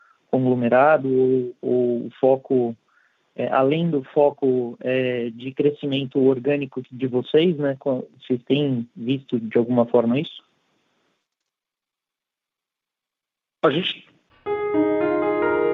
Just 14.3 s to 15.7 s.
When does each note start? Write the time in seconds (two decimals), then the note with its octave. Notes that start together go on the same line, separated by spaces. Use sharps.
14.46 G#4
14.74 D#4
15.00 F4
15.22 G#4
15.42 A#4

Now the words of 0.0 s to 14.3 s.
conglomerado ou, o foco, é, além do foco é, de crescimento orgânico de vocês, né? Vocês têm visto de alguma forma isso? A gente